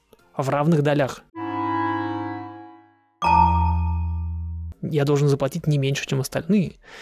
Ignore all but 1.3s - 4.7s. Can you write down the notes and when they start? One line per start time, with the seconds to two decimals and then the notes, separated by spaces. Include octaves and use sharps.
1.36 G#2 C#4 E4
3.22 E2 F3 A5 A#5 D6